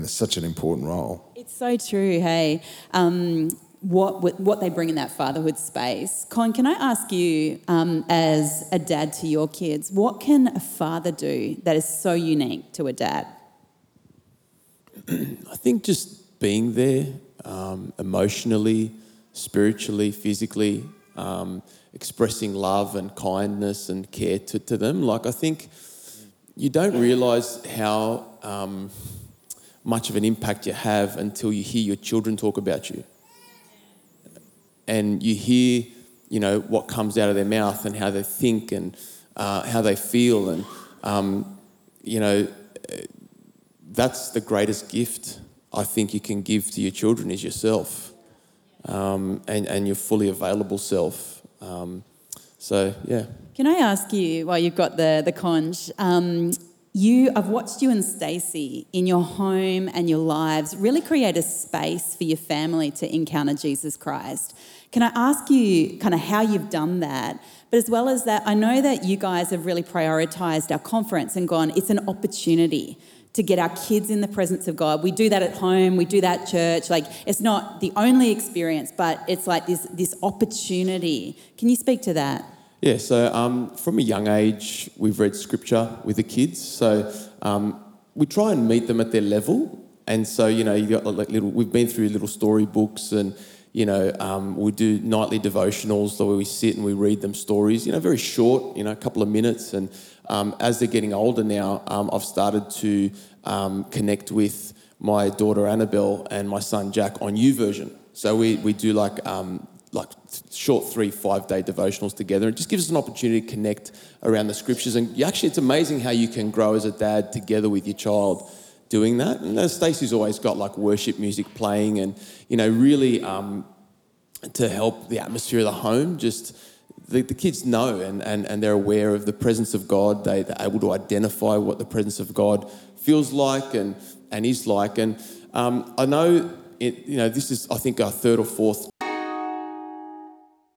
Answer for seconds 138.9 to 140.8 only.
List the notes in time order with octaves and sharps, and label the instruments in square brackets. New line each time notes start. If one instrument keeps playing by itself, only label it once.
[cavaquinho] D#4 F#4 G#4 F#5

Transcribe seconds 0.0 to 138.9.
It's such an important role. It's so true, hey. Um, what what what they bring in that fatherhood space. Con, can I ask you, um, as a dad to your kids, what can a father do that is so unique to a dad? I think just being there um, emotionally, spiritually, physically, um, expressing love and kindness and care to, to them. Like, I think you don't realize how um, much of an impact you have until you hear your children talk about you. And you hear, you know, what comes out of their mouth and how they think and uh, how they feel. And, um, you know, that's the greatest gift I think you can give to your children is yourself um, and, and your fully available self. Um, so, yeah. Can I ask you, while you've got the, the conch, um, you, I've watched you and Stacey in your home and your lives really create a space for your family to encounter Jesus Christ. Can I ask you kind of how you've done that? But as well as that, I know that you guys have really prioritized our conference and gone, it's an opportunity to get our kids in the presence of God. We do that at home, we do that at church. Like it's not the only experience, but it's like this this opportunity. Can you speak to that? Yeah, so um, from a young age, we've read scripture with the kids. So um, we try and meet them at their level. And so, you know, you got like little, we've been through little story books and, you know, um, we do nightly devotionals where we sit and we read them stories, you know, very short, you know, a couple of minutes. And um, as they're getting older now, um, I've started to um, connect with my daughter Annabelle and my son Jack on YouVersion. So we, we do like um, like short three, five day devotionals together. It just gives us an opportunity to connect around the scriptures. And actually, it's amazing how you can grow as a dad together with your child doing that. And Stacey's always got like worship music playing and, you know, really um, to help the atmosphere of the home, just the, the kids know and, and, and they're aware of the presence of God. They, they're able to identify what the presence of God feels like and, and is like. And um, I know it, you know, this is, I think, our third or fourth